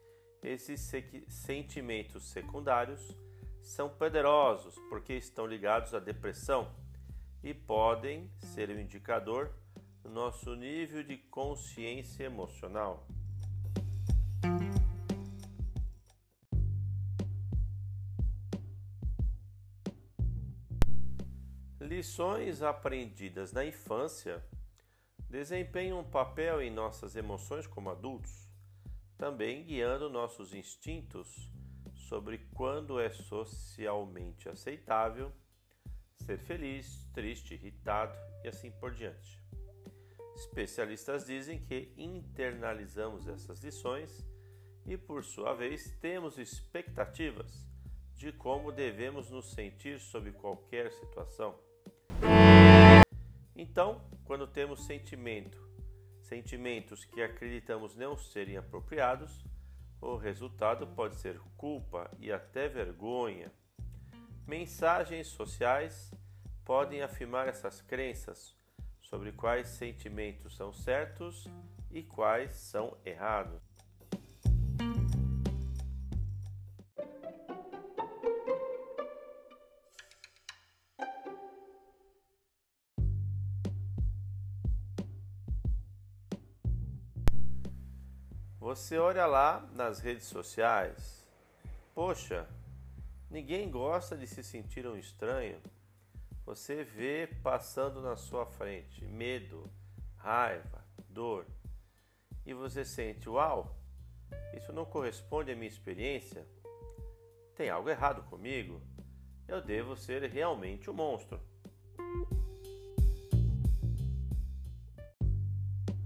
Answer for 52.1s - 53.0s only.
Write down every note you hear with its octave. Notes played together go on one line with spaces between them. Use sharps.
F#2 E3 A3